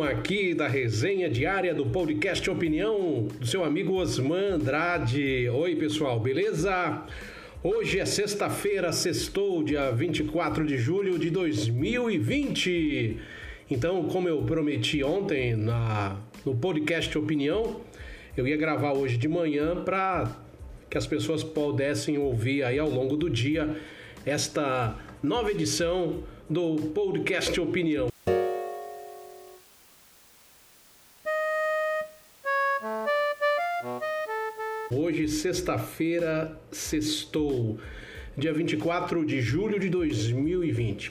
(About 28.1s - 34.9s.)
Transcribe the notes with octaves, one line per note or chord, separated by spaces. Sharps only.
F#4 G#4 A#4 C#5 D5 F5
D#5
C#5
A3
D5
D5
F5
B2
D#5
A4
A4